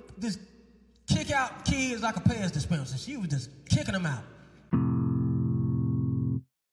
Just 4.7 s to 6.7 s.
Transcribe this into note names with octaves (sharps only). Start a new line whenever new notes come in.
F2 A2 C3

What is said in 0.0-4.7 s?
just kick out kids like a Pez dispenser. She was just kicking them out.